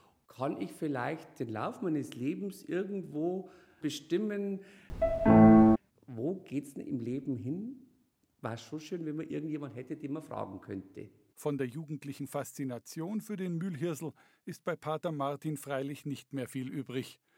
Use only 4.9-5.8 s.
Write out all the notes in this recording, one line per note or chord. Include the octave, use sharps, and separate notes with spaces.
E5
A2 E3 A3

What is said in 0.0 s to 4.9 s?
Kann ich vielleicht den Lauf meines Lebens irgendwo bestimmen,